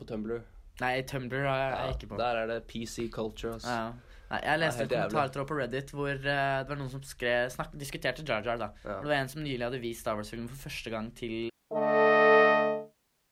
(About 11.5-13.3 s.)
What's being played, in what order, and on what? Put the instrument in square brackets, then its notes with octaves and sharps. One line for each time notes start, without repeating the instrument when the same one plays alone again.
[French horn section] D3 A3 A4 D#5